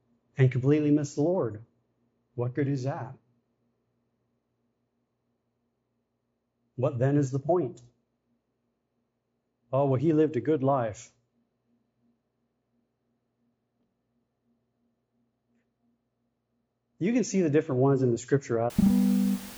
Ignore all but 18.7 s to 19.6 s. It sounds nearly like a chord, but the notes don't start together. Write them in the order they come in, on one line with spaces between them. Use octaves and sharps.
G#3 G3 A#3 B3